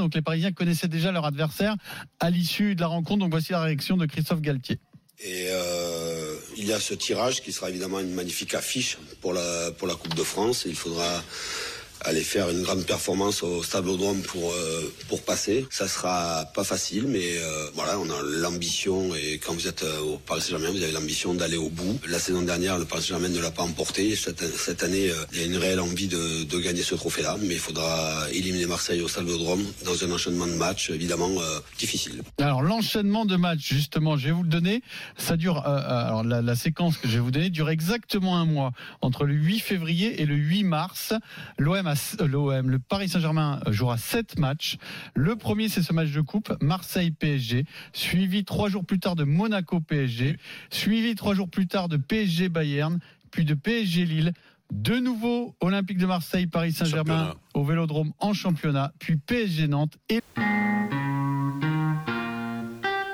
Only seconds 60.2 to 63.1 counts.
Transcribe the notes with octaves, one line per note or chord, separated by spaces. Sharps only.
A#2 G#3
C#3
D#3
A#2 F4
G4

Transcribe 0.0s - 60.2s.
Donc, les Parisiens connaissaient déjà leur adversaire à l'issue de la rencontre. Donc, voici la réaction de Christophe Galtier. Et euh, il y a ce tirage qui sera évidemment une magnifique affiche pour la pour la Coupe de France. Il faudra aller faire une grande performance au Stade-Laudrome pour euh, pour passer. Ça sera pas facile, mais euh, voilà, on a l'ambition et quand vous êtes euh, au Paris Saint-Germain, vous avez l'ambition d'aller au bout. La saison dernière, le Paris Saint-Germain ne l'a pas emporté. Cette, cette année, euh, il y a une réelle envie de, de gagner ce trophée-là, mais il faudra éliminer Marseille au Stade-Laudrome dans un enchaînement de matchs évidemment euh, difficile. Alors l'enchaînement de matchs, justement, je vais vous le donner. Ça dure. alors la, la séquence que je vais vous donner dure exactement un mois, entre le 8 février et le 8 mars. L'OM, l'OM, le Paris Saint-Germain euh, jouera sept matchs. Le premier, c'est ce match de coupe, Marseille PSG, suivi trois jours plus tard de Monaco PSG, suivi trois jours plus tard de PSG Bayern, puis de PSG Lille. De nouveau, Olympique de Marseille, Paris Saint-Germain au Vélodrome en championnat, puis PSG Nantes et